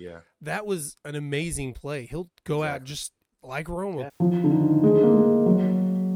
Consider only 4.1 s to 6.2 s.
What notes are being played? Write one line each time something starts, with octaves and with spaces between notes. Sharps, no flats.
F3
D3
D#3
G#3
A#3
G#3
F#3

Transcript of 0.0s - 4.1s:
yeah. that was an amazing play. He'll go out just like Romo, Yeah.